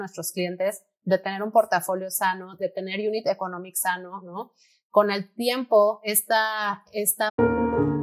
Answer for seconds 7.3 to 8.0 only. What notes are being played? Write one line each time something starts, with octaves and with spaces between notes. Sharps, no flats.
D#2 A#4
A#3
A#4
D3 G#4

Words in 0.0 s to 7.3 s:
nuestros clientes, de tener un portafolio sano, de tener unit economic sano, ¿no? Con el tiempo, esta, esta